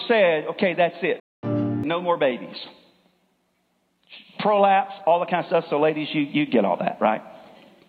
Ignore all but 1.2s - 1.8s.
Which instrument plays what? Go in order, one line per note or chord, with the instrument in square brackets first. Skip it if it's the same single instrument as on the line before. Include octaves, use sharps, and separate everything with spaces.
[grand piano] G2 D3 G3 D4 [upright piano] A#2